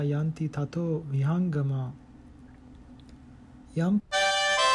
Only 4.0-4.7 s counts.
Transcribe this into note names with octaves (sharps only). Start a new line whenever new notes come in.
D5 G5
G5
C5 E5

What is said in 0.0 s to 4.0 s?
යන්ති තතෝ විහංගමා. යම්